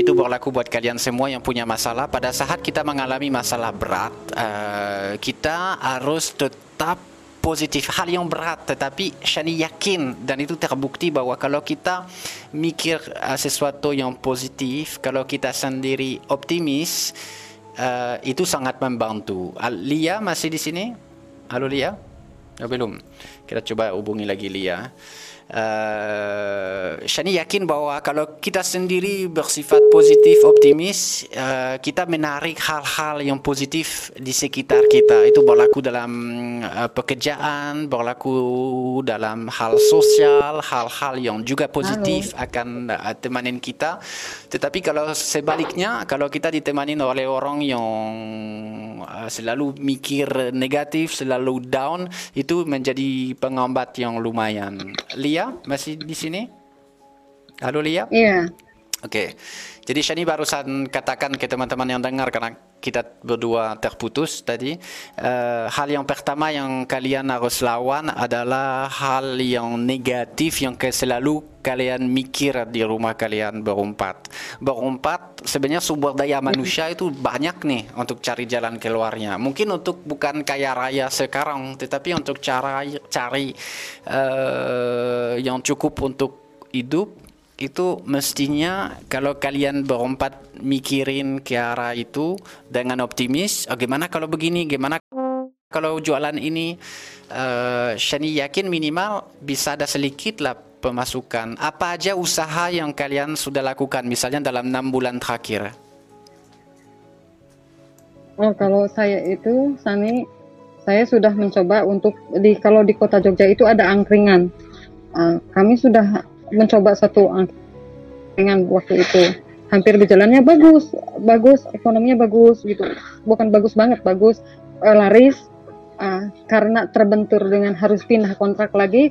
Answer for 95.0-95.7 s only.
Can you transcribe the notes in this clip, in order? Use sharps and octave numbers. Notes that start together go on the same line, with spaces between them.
C4